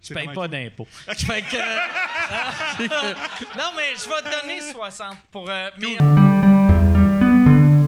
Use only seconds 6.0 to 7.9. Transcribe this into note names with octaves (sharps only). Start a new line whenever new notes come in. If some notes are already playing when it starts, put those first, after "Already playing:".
Already playing: D3
G3
G3
E2
G3
B3
D3